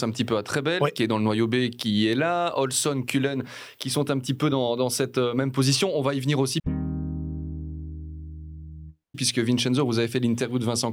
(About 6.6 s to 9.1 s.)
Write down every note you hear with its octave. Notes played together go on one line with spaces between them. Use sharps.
D#2 D#3 G3 C4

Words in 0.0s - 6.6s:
un petit peu à Trebel, qui est dans le noyau B, qui est là. Olson, Cullen, qui sont un petit peu dans, dans cette euh, même position. On va y venir aussi,